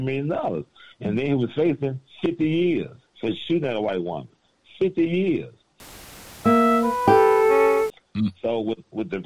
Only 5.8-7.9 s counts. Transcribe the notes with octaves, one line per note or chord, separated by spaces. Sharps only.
A#3 E5
B4
G4 A4
C#4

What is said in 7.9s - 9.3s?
Mm. So with with the